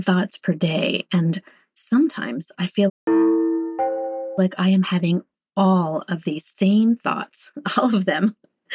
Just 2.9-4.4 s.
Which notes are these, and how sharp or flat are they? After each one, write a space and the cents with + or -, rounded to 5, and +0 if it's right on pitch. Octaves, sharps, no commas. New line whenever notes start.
E4 +0 A4 +35
C5 +35 G5 +0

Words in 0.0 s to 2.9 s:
thoughts per day, and sometimes I feel